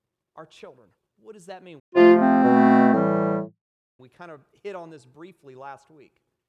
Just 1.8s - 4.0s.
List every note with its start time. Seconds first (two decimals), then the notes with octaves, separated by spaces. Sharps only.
1.95 C3 F3 A3 F4
2.20 C4
2.44 B2 A3
2.93 A2 E3 G3